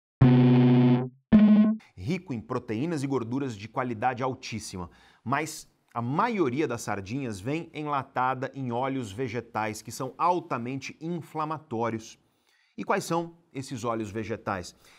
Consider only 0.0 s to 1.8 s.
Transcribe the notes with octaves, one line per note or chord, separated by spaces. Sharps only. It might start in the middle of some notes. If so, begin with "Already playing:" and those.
C3 B3
G#3 A3